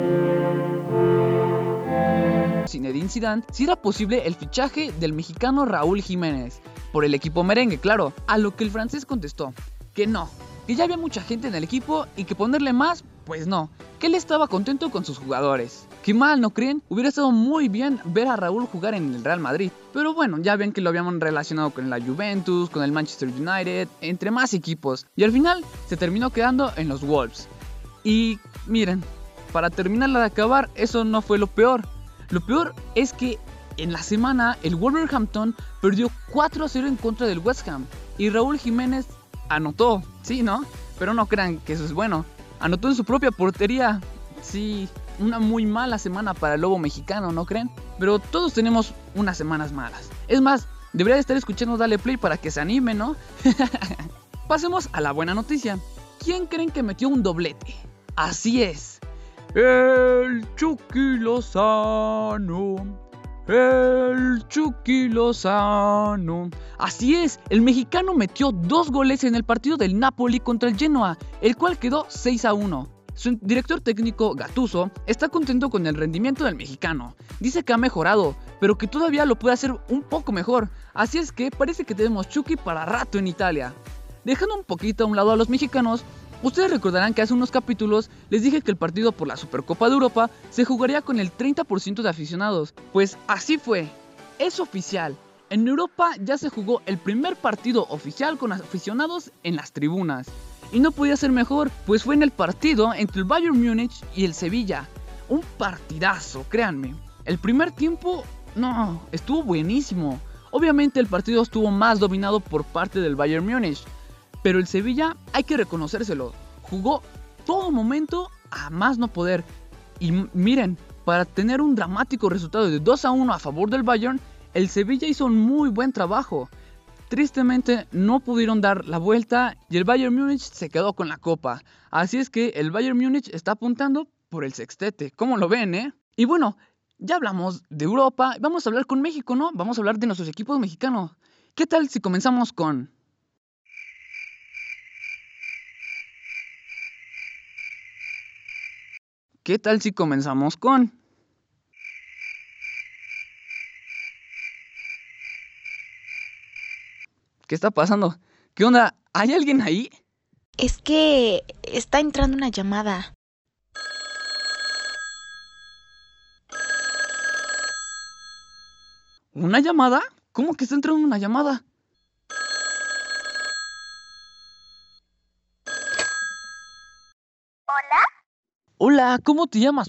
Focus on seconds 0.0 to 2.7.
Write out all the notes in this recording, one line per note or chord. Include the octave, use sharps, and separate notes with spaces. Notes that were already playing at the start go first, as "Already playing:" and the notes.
Already playing: D3 F3 C4
C3 F3 A3
F2 E3 A3 C4 E4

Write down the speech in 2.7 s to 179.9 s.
Zinedine Zidane si era posible el fichaje del mexicano Raúl Jiménez por el equipo merengue, claro, a lo que el francés contestó que no, que ya había mucha gente en el equipo y que ponerle más, pues no, que él estaba contento con sus jugadores. Qué mal, ¿no creen? Hubiera estado muy bien ver a Raúl jugar en el Real Madrid. Pero bueno, ya ven que lo habíamos relacionado con la Juventus, con el Manchester United, entre más equipos. Y al final se terminó quedando en los Wolves. Y miren, para terminarla de acabar, eso no fue lo peor. Lo peor es que en la semana el Wolverhampton perdió 4 a 0 en contra del West Ham. Y Raúl Jiménez anotó, sí, ¿no? Pero no crean que eso es bueno. Anotó en su propia portería. Sí, una muy mala semana para el lobo mexicano, ¿no creen? Pero todos tenemos unas semanas malas. Es más, debería de estar escuchando Dale Play para que se anime, ¿no? Pasemos a la buena noticia. ¿Quién creen que metió un doblete? Así es. El Chucky Lozano. El Chucky Lozano. Así es, el mexicano metió dos goles en el partido del Napoli contra el Genoa, el cual quedó 6 a 1. Su director técnico, Gatuso, está contento con el rendimiento del mexicano. Dice que ha mejorado, pero que todavía lo puede hacer un poco mejor. Así es que parece que tenemos Chucky para rato en Italia. Dejando un poquito a un lado a los mexicanos, ustedes recordarán que hace unos capítulos les dije que el partido por la Supercopa de Europa se jugaría con el 30% de aficionados. Pues así fue. Es oficial. en Europa ya se jugó el primer partido oficial con aficionados en las tribunas. Y no podía ser mejor, pues fue en el partido entre el Bayern Múnich y el Sevilla. Un partidazo, créanme. El primer tiempo, no, estuvo buenísimo. Obviamente el partido estuvo más dominado por parte del Bayern Múnich, pero el Sevilla hay que reconocérselo. Jugó todo momento a más no poder. Y miren, para tener un dramático resultado de 2 a 1 a favor del Bayern, el Sevilla hizo un muy buen trabajo. Tristemente no pudieron dar la vuelta y el Bayern Múnich se quedó con la copa. Así es que el Bayern Múnich está apuntando por el sextete. ¿Cómo lo ven, eh? Y bueno, ya hablamos de Europa, vamos a hablar con México, ¿no? Vamos a hablar de nuestros equipos mexicanos. ¿Qué tal si comenzamos con... ¿Qué tal si comenzamos con... ¿Qué está pasando? ¿Qué onda? ¿Hay alguien ahí? Es que está entrando una llamada. ¿Una llamada? ¿Cómo que está entrando una llamada? ¿Hola? Hola, ¿cómo te llamas,